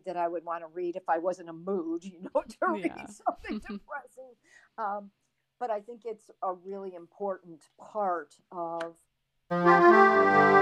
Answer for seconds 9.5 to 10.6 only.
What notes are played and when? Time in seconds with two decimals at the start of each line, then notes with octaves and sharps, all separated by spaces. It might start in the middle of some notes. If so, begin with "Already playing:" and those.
Already playing: F3
9.65 F4 G4
9.78 F4
9.87 A3 G4
10.11 G2
10.33 D3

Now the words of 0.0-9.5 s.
that I would want to read if I was in a mood, you know, to yeah. read something depressing. Um, but I think it's a really important part of